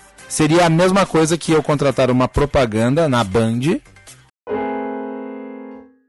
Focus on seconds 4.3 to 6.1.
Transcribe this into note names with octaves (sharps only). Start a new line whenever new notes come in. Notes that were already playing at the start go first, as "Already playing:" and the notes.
A3 C4 G#4 A#4 B4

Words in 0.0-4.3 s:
Seria a mesma coisa que eu contratar uma propaganda na Band